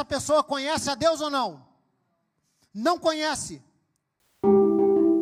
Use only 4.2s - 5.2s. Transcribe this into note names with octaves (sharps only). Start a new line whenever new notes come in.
G#3 G4
E4
G4
E4